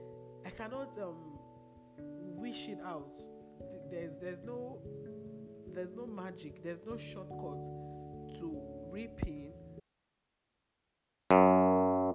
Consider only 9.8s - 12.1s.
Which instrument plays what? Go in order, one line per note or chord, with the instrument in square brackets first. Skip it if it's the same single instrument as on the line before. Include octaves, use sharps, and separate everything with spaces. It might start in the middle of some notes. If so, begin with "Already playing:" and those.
[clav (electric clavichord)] F#2